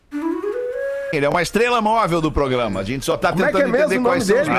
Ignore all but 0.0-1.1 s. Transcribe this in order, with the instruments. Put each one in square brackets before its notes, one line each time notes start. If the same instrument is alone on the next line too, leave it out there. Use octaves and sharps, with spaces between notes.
[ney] D4
E4
F#4
G#4
B4
C#5